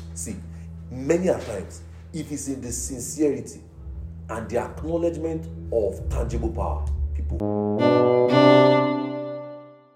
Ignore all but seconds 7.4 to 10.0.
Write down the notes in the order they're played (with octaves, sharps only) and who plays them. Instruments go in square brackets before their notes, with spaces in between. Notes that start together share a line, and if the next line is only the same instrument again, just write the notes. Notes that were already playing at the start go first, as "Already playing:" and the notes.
Already playing: [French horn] G#2
[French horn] B2 [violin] D4
[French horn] C3 [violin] D4